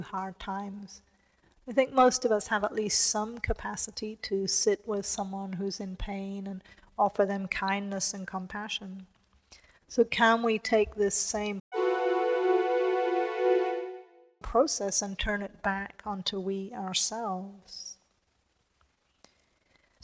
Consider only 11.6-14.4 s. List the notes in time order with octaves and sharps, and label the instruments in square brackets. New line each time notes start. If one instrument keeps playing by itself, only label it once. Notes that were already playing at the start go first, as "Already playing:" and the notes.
[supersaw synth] F4 F#4 A4 B4 F#5